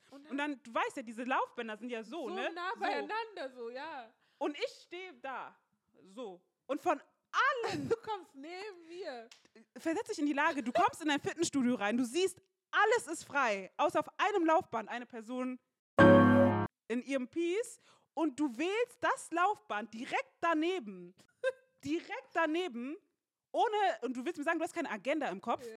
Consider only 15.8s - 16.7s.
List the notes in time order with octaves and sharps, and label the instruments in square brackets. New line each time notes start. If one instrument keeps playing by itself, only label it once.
[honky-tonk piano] G#2 F3 G6 [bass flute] B3 [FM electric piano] C#5